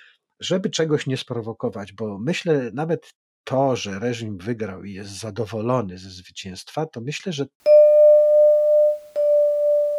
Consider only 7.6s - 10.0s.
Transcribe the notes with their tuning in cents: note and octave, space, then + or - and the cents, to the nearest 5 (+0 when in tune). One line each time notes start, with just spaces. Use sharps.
D5 +35
D5 +5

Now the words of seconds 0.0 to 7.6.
żeby czegoś nie sprowokować, bo myślę nawet to, że reżim wygrał i jest zadowolony ze zwycięstwa, to myślę, że